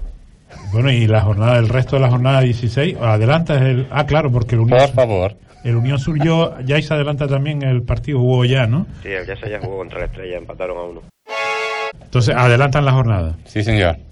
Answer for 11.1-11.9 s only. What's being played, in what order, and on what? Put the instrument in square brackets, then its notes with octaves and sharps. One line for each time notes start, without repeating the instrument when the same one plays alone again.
[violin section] A4 C#5 E5 F5 G#5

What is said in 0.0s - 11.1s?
Bueno, y la jornada, el resto de la jornada 16, adelanta el... Ah, claro, porque el Unión... Por favor. El Unión Surgió, ya se adelanta también el partido, jugó ya, ¿no? Sí, el se ya jugó contra la Estrella, empataron a uno.